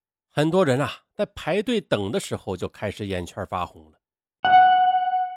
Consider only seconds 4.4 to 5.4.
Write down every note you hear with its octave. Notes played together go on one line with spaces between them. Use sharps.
F#5